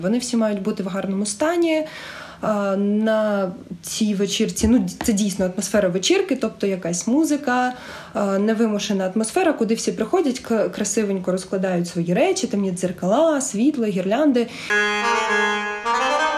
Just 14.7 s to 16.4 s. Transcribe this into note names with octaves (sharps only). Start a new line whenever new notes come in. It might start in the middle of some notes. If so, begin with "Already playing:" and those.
Already playing: G#3
A#3
A3
G#3
A#3
B3
C4
D4
D#4